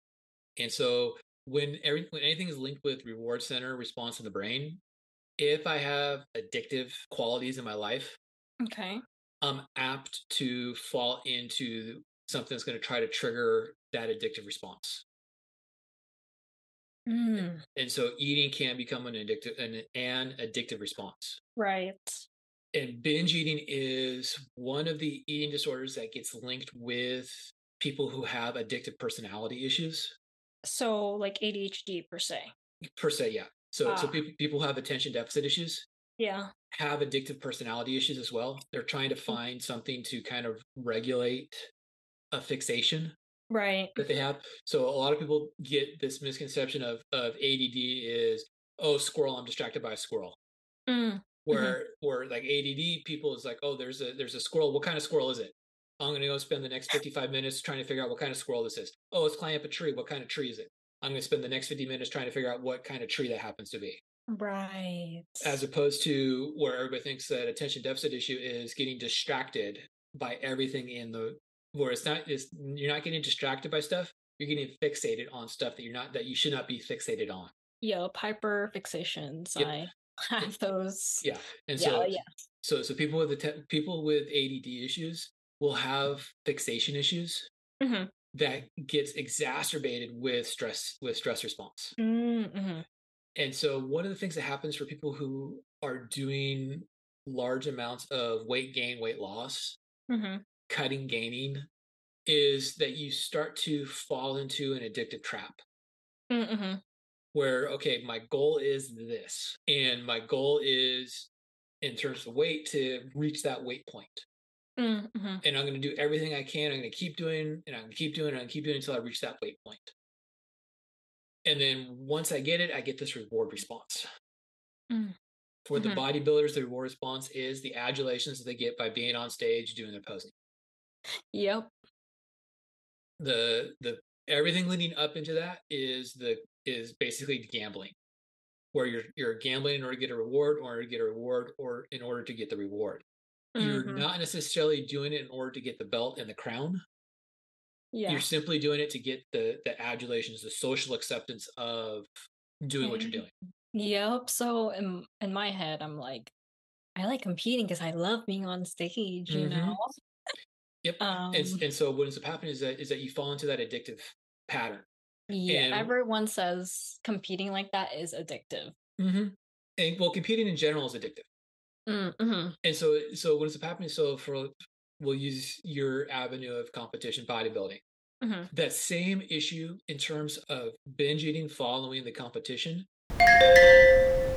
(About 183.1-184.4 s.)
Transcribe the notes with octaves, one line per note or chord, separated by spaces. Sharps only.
F5
G#6 A#6
C5
A6 B6
C5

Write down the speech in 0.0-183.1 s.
And so when every when anything is linked with reward center response in the brain, if I have addictive qualities in my life, okay, I'm apt to fall into something that's going to try to trigger that addictive response. Mm. And so eating can become an addictive an, an addictive response. Right. And binge eating is one of the eating disorders that gets linked with people who have addictive personality issues. So like ADHD per se. Per se, yeah. So so ah. people people have attention deficit issues. Yeah. Have addictive personality issues as well. They're trying to mm. find something to kind of regulate a fixation right that they have. So a lot of people get this misconception of of ADD is oh squirrel I'm distracted by a squirrel. Mm. Where mm-hmm. where like ADD people is like oh there's a there's a squirrel what kind of squirrel is it? I'm going to go spend the next 55 minutes trying to figure out what kind of squirrel this is. Oh, it's climbing up a tree. What kind of tree is it? I'm going to spend the next 50 minutes trying to figure out what kind of tree that happens to be. Right. As opposed to where everybody thinks that attention deficit issue is getting distracted by everything in the where it's not is you're not getting distracted by stuff. You're getting fixated on stuff that you're not that you should not be fixated on. Yeah, hyper fixations. Yep. I have those. Yeah, and so yeah, yeah. so so people with the te- people with ADD issues will have fixation issues mm-hmm. that gets exacerbated with stress with stress response. Mm-hmm. And so one of the things that happens for people who are doing large amounts of weight gain, weight loss, mm-hmm. cutting gaining is that you start to fall into an addictive trap Mm-hmm. where okay my goal is this and my goal is in terms of weight to reach that weight point Mm-hmm. and i'm going to do everything i can i'm going to keep doing and i'm going to keep doing and i'm going to keep doing until i reach that weight point. and then once i get it i get this reward response Mm. for the Mhm. bodybuilders the reward response is the adulations that they get by being on stage doing their posing Yep. the the everything leading up into that is the is basically gambling where you're you're gambling in order to get a reward or to get a reward or in order to get the reward you're Mhm. not necessarily doing it in order to get the belt and the crown Yeah. you're simply doing it to get the the adulations the social acceptance of doing what you're doing Yep. So in in my head, I'm like, I like competing because I love being on stage. You Mhm. know. Yep. Um, and, and so what ends up happening is that is that you fall into that addictive pattern yeah. and- Everyone says competing like that is addictive. mm-hmm. and well competing in general is addictive Mm-hmm. And so, so what ends up happening? So, for we'll use your avenue of competition bodybuilding. Mhm. That same issue in terms of binge eating following the competition